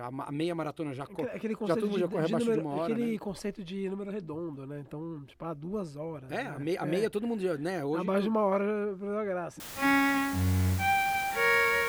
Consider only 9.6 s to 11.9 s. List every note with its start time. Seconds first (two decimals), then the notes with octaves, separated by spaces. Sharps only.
9.78 C#4
10.33 F#2
10.81 G5
11.34 A#4 C#5